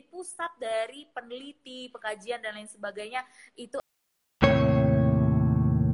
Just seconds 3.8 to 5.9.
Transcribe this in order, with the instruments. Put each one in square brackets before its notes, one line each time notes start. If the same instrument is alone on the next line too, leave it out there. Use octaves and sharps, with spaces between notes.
[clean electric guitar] D#2 A2 C3 C#5